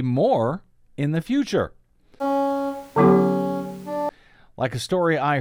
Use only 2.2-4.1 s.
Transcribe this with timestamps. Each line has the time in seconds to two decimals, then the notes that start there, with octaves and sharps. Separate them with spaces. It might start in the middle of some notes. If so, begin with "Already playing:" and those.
Already playing: C#4
2.96 D3 F#3 B3 C#4 E4 G4
3.86 D4